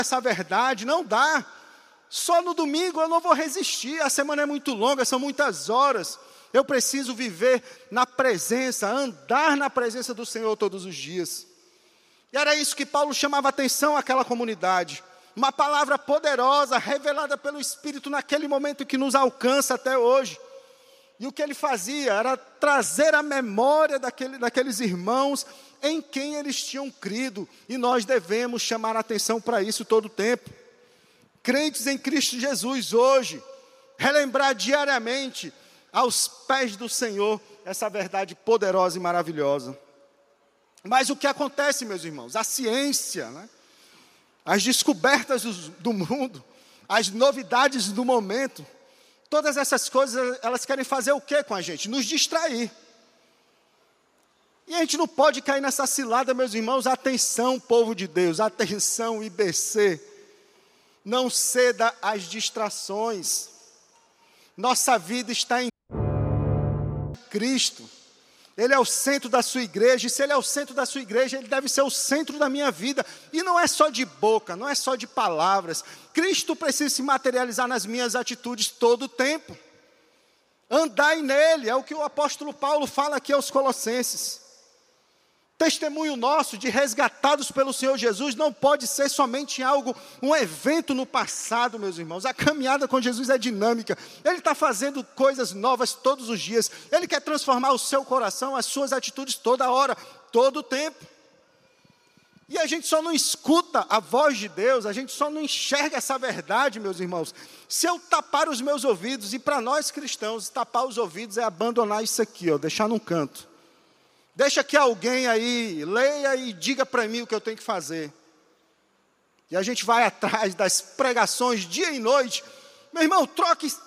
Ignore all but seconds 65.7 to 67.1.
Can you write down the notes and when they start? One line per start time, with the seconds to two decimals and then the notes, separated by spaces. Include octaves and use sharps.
65.92 A1 D2 G#2 B2 D3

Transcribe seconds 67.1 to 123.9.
Cristo. Ele é o centro da sua igreja, e se ele é o centro da sua igreja, ele deve ser o centro da minha vida. E não é só de boca, não é só de palavras. Cristo precisa se materializar nas minhas atitudes todo o tempo. Andai nele, é o que o apóstolo Paulo fala aqui aos Colossenses. Testemunho nosso de resgatados pelo Senhor Jesus não pode ser somente algo, um evento no passado, meus irmãos. A caminhada com Jesus é dinâmica. Ele está fazendo coisas novas todos os dias. Ele quer transformar o seu coração, as suas atitudes toda hora, todo o tempo. E a gente só não escuta a voz de Deus, a gente só não enxerga essa verdade, meus irmãos. Se eu tapar os meus ouvidos, e para nós cristãos, tapar os ouvidos é abandonar isso aqui, ó, deixar num canto. Deixa que alguém aí leia e diga para mim o que eu tenho que fazer. E a gente vai atrás das pregações dia e noite. Meu irmão, troque,